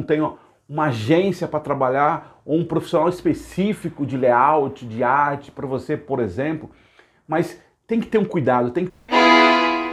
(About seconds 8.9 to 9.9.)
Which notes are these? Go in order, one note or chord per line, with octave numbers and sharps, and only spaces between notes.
B3 E4 F4 G#4 B4